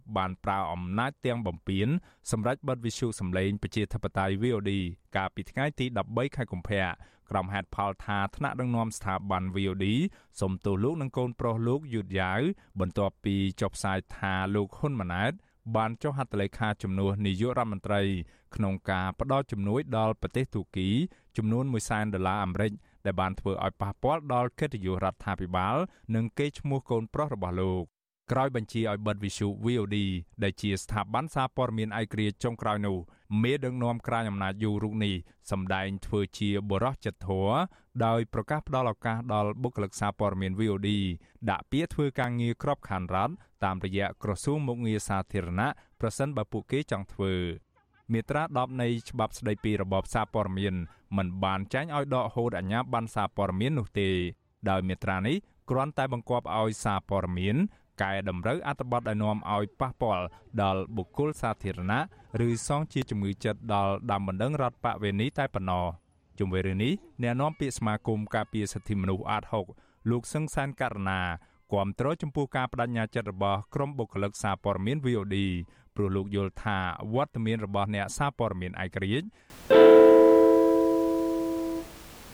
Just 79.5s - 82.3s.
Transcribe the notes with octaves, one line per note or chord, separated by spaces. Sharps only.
E4 A4 C5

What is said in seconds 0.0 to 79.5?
បានប្រើអំណាចទាំងបំពេញ សម្រាប់បិទវិសុសម្លេងប្រជាធិបតេយ្យ VOD កាលពីថ្ងៃទី13ខែកុម្ភៈ ក្រុមហេតុផលថាថ្នាក់ដឹកនាំស្ថាប័ន VOD សុំទោសលោកនិងកូនប្រុសលោកយឺតយ៉ាវបន្ទាប់ពីចុះផ្សាយថាលោកហ៊ុនម៉ាណែតបានចុះហត្ថលេខាជំនួសនាយករដ្ឋមន្ត្រីក្នុងការផ្តល់ជំនួយដល់ប្រទេសទូគី ចំនួន1សែនដុល្លារអាមេរិក ដែលបានធ្វើឲ្យប៉ះពាល់ដល់កិត្តិយសរដ្ឋាភិបាលនិងកេរ្តិ៍ឈ្មោះកូនប្រុសរបស់លោក ក្រោយបញ្ជាឲ្យបិទវិសុ VOD ដែលជាស្ថាប័នសារព័ត៌មានឯករាជ្យចុងក្រោយនោះមេដឹកនាំក្រាញអំណាចយូររូបនេះសម្ដែងធ្វើជាបរោះចិត្តធរ ដោយប្រកាសផ្ដល់ឱកាសដល់បុគ្គលិកសារព័ត៌មាន VOD ដាក់ពាក្យធ្វើការងារក្របខ័ណ្ឌរដ្ឋតាមរយៈក្រសួងមុខងារសាធារណៈប្រសិនបើពួកគេចង់ធ្វើ មាត្រា10នៃច្បាប់ស្តីពីរបបសារព័ត៌មាន មិនបានចែងឲ្យដកហូតអាជ្ញាប័ណ្ណសារព័ត៌មាននោះទេដោយមាត្រានេះគ្រាន់តែបង្គាប់ឲ្យសារព័ត៌មានកែតម្រូវអត្ថបទដែលនាំឲ្យប៉ះពាល់ដល់បុគ្គលសាធារណៈឬសងជាជំងឺចិត្តដល់ដើមបណ្ដឹងរដ្ឋបវេនីតែប៉ុណ្ណោះជុំវិញរឿងនេះអ្នកនាំពាក្យសមាគមការពារសិទ្ធិមនុស្សអាត 6លោកសឹងសានករណា គាំទ្រចំពោះការបដិញ្ញាចិត្តរបស់ក្រុមបុគ្គលិកសារព័ត៌មាន VOD ព្រោះលោកយល់ថាវត្តមានរបស់អ្នកសារព័ត៌មានឯករាជ្យ